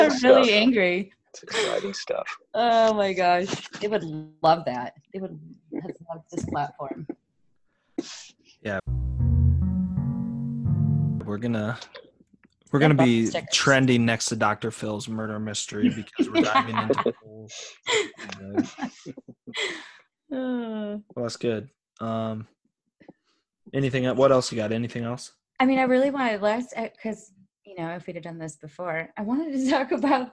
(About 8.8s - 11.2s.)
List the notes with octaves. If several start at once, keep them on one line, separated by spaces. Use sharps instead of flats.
B1
E2 C3 A#3
F#3
C#3 A#3
G#2 D3 F3 A3